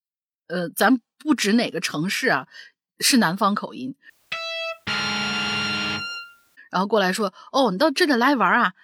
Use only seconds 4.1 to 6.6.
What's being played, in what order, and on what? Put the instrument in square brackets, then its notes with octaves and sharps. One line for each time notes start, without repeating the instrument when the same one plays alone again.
[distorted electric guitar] E5
[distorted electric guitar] G#2 D3 [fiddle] F6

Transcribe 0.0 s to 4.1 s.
呃，咱不指哪个城市啊，是南方口音，